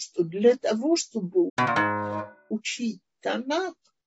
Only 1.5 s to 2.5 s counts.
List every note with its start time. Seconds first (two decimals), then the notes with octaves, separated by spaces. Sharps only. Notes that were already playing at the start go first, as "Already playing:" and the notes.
1.58 B2
1.67 A#2
1.76 G#2